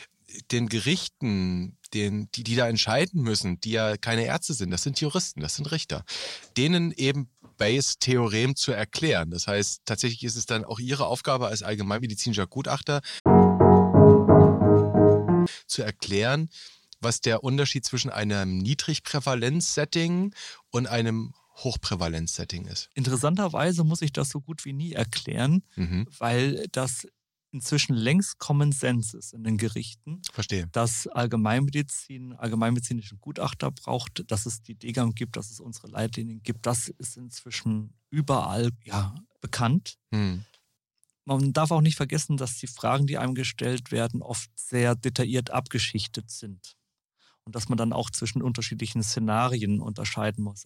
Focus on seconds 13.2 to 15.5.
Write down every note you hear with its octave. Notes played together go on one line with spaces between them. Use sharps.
F#2 C#3 F#3 A#3
F#2 C#3 F#3 A#3
G#1 F#2 C#3 G#3
G#1 F#2 C#3 G#3
G#2 D#3 G#3 D#4 G#4
G#2 D#3 G#3 D#4 G#4
F3